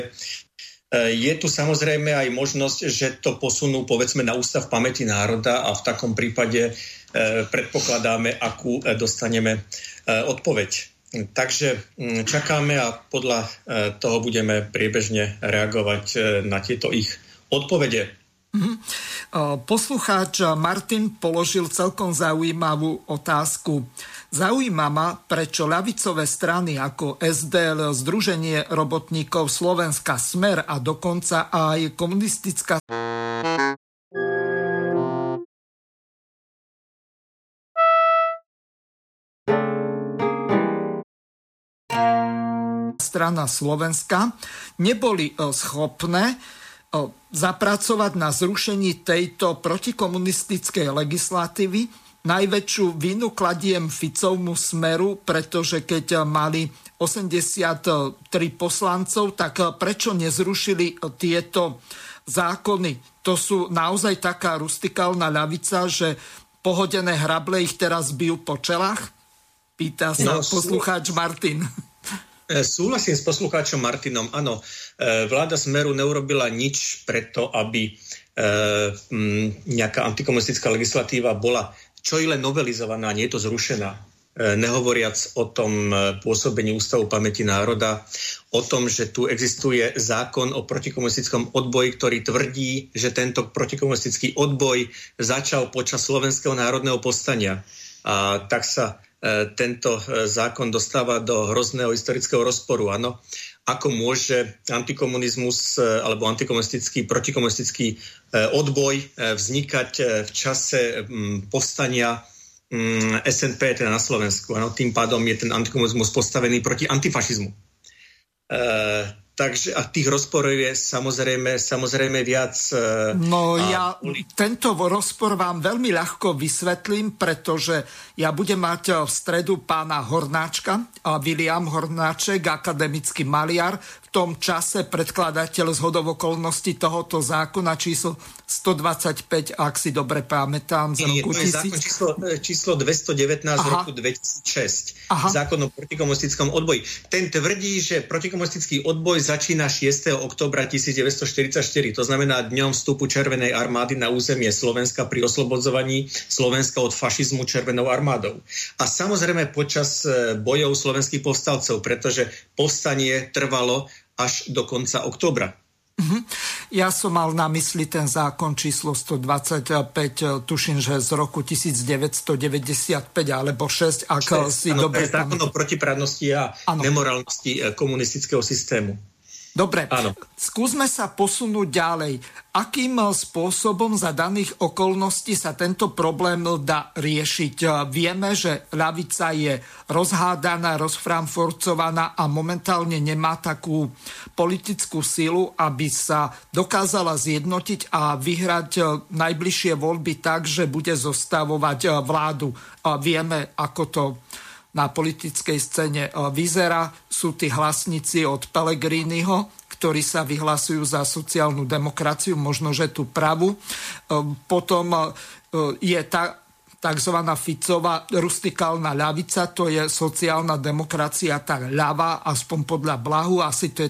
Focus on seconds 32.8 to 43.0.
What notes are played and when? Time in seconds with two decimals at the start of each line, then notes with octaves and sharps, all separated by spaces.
32.91 A#2
33.43 E3
33.58 C#3
34.15 B2 F3 G4 G#6
34.93 C3 F4
37.77 E5
39.48 C#3 A3 C4 D4
40.19 A#3 G#4
40.49 E3 G3 G#3
41.90 A#2 A#3 A#4